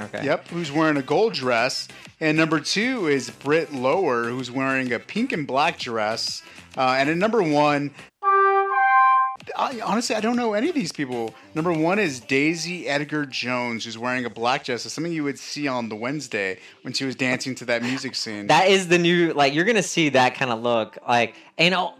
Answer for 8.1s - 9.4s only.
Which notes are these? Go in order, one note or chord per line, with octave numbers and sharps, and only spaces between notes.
G4 G5 D6
G5 C6